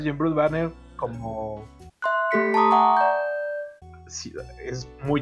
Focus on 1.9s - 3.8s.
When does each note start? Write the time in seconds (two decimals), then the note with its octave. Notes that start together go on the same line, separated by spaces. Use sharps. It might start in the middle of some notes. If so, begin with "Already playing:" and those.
2.02 E5 C6 F#6
2.31 A3 G4 A4 B6 C#7
2.54 A5 A#5 C6 D6 D#6
2.71 E5 F#5 G#5 A#5 C#6
2.97 D5 G6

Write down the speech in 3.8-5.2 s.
sí, es muy